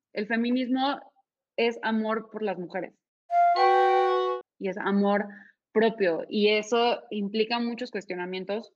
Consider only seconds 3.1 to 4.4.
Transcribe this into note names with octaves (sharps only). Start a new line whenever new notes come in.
F5
F#4 B4 G5 G#5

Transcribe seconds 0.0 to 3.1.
El feminismo es amor por las mujeres